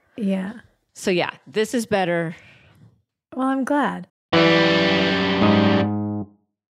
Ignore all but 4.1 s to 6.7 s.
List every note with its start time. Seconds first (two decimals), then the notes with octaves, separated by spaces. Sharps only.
4.33 F#2 E3 G3
5.41 G#2 D#5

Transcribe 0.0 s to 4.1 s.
Yeah. So yeah, this is better. Well, I'm glad.